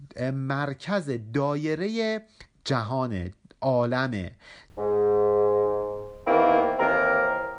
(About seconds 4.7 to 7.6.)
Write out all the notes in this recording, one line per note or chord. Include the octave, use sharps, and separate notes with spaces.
G#2
E2 D#3 E3 A#3 C4 E4
D#2 C3 E3 A#3 C4 A#4